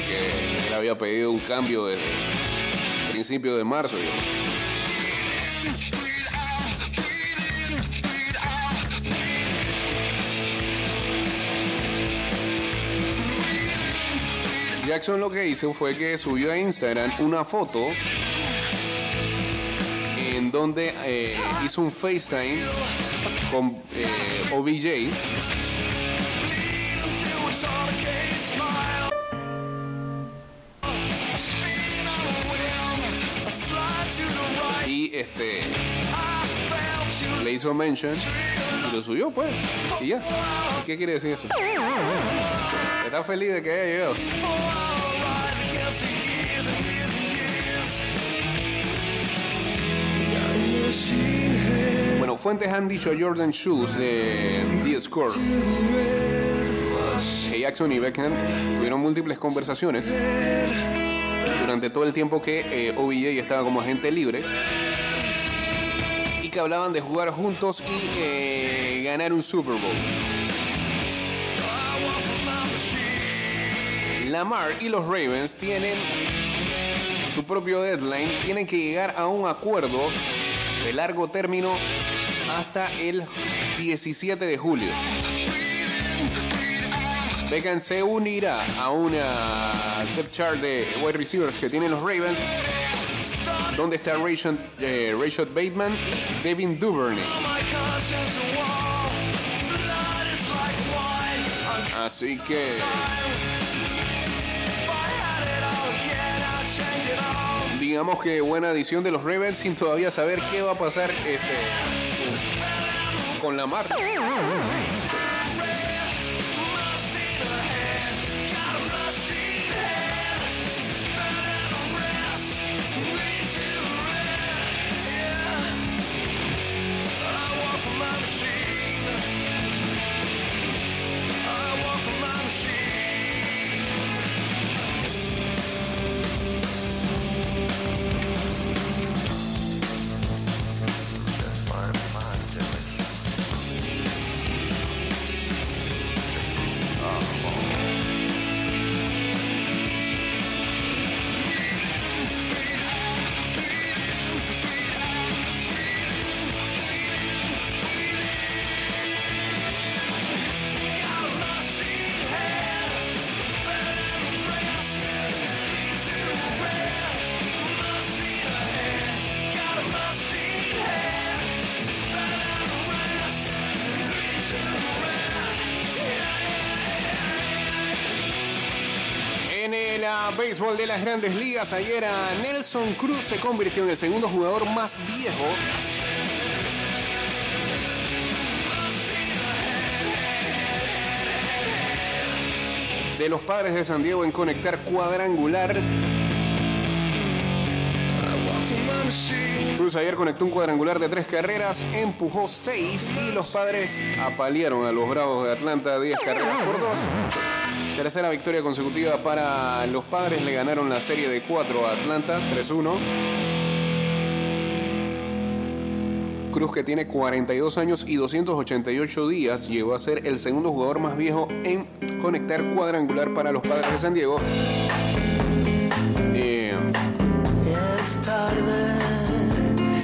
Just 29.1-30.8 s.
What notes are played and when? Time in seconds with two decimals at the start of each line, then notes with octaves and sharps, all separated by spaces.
29.11 D5
29.32 C#3 A#3